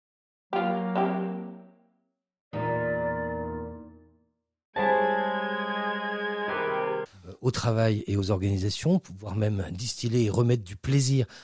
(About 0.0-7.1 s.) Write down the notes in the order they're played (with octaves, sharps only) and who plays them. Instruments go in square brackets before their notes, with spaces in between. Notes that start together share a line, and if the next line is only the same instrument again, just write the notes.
[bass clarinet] F#3 [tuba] A#3 [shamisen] F4 G4
[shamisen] C4 E4 G4
[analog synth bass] E2 [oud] A#2 D#4 [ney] D5
[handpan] G3 C5 C#5 [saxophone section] G#3 [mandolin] E4 G#4 A5 [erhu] G#6
[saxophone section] C3 D#3 [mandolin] G4 B4 C6 [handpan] G#4 A#4